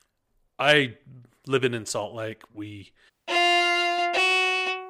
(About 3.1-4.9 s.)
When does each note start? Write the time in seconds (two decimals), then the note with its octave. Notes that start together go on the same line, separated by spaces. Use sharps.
3.28 F4 F5
4.14 F#4